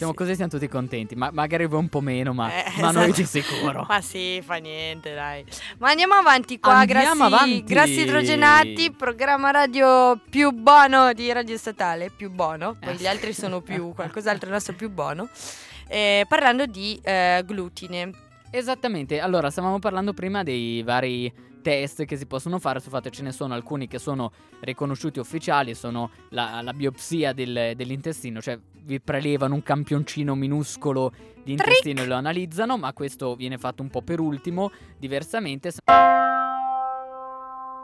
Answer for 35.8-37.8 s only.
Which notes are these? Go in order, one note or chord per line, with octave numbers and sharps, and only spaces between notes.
C4 F5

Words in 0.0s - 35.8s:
Siamo sì. così siamo tutti contenti. Ma magari voi un po' meno, ma, Eh, ma noi di esatto. sicuro. Ma sì, fa niente, dai. Ma andiamo avanti qua, Andiamo grassi, avanti. grassi idrogenati, programma radio più buono di Radio Statale, più buono, poi Eh. gli altri sono più, qualcos'altro il nostro più buono, eh, parlando di eh, glutine. Esattamente, allora stavamo parlando prima dei vari test che si possono fare, sul ce ne sono alcuni che sono riconosciuti ufficiali, sono la, la biopsia del- dell'intestino, cioè vi prelevano un campioncino minuscolo di intestino e lo analizzano, ma questo viene fatto un po' per ultimo, diversamente se